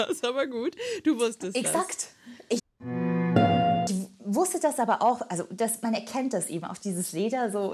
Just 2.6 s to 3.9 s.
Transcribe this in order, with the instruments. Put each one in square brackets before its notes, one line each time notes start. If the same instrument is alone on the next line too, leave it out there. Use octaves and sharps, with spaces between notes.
[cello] B2 F3
[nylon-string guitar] F5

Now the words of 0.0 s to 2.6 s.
das? Aber gut, du wusstest Exakt. das.